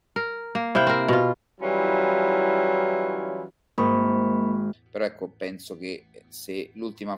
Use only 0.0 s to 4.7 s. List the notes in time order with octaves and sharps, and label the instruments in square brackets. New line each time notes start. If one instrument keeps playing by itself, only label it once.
[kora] A#4
A#3
C3 E4 F5 G5
C4 A#4
B2 F4
[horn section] E3 F#3 G3 C#4 E4 F4
[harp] G#1 [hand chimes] A#3 B5 C#6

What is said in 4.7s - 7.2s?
Però ecco, penso che se l'ultima